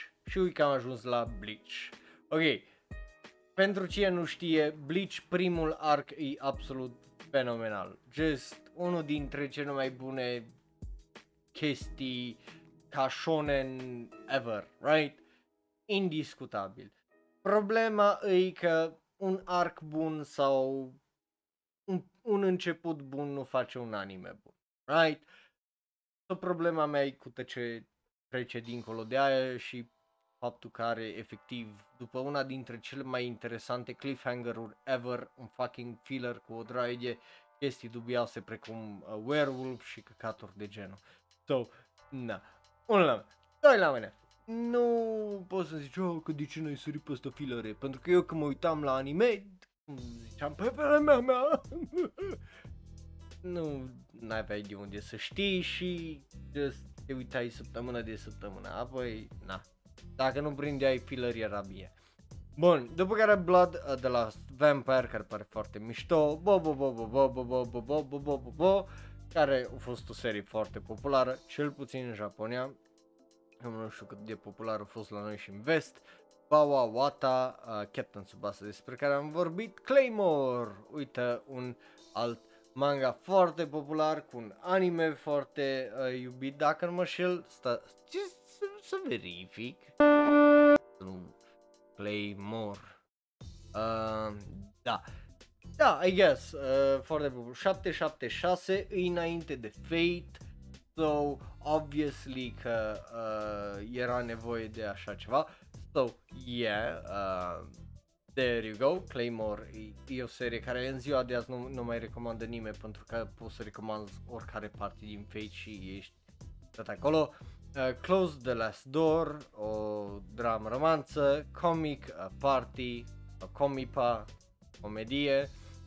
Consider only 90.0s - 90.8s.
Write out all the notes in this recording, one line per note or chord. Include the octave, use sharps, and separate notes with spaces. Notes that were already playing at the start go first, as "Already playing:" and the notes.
Already playing: D4
D4